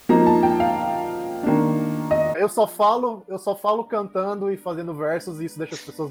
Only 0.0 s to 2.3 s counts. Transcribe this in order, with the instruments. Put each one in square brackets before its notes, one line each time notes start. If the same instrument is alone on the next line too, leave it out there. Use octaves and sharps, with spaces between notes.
[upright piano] F3 A#3 D#4 A#5
A5
G5
F5
D#3 A#3 D4
D#5